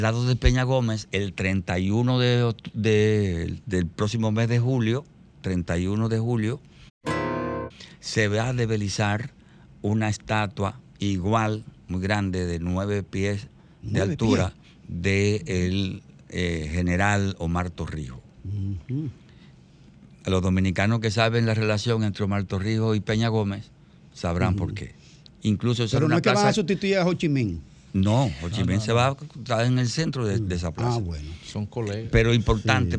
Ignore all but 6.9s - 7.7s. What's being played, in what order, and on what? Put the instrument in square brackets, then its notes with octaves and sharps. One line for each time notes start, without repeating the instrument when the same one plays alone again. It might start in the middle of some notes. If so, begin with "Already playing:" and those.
[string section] E2 [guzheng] A#2 C#5 E5 [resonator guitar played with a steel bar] D#3 [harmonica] F4 C5